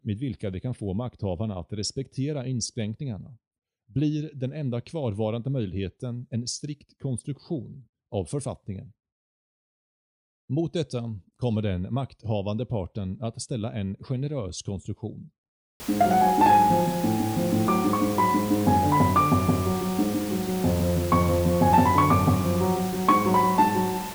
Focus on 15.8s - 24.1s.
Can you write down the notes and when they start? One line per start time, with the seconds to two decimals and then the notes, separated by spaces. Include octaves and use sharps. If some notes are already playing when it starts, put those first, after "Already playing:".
15.88 G#2
16.01 F#3 F5
16.11 F#5
16.21 F#3 G#5
16.38 G#2 A5
16.46 G#5
16.54 F#3
16.70 F3
16.87 F3
17.04 A2
17.20 A2
17.36 F3
17.52 A2
17.68 F#3 D6
17.84 G#2
17.93 C#6
18.01 G#2
18.17 F#3 B5
18.34 G#2
18.50 G#2
18.67 F#2 G#5
18.83 D3
18.92 B5
19.00 F#2
19.16 D3 D6
19.32 F#2
19.49 F#2
19.66 F#3
19.81 F#3
19.98 G#2
20.14 G#2
20.31 F#3
20.47 F#3
20.64 F2
20.80 F3
20.96 F3
21.12 F2 C#6
21.28 F3
21.45 F3
21.61 F#2 G#5
21.73 F#2 A5
21.85 B5
21.94 D3 C#6
22.10 F#2 D6
22.27 F#2
22.44 F3
22.61 F#3
22.76 F#3
22.93 F#3
23.08 G#2 C#6
23.25 F#3
23.34 B5
23.42 F#3
23.58 G#2 A5
23.75 F#3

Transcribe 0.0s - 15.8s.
med vilka de kan få makthavarna att respektera inskränkningarna blir den enda kvarvarande möjligheten en strikt konstruktion av författningen. Mot detta kommer den makthavande parten att ställa en generös konstruktion.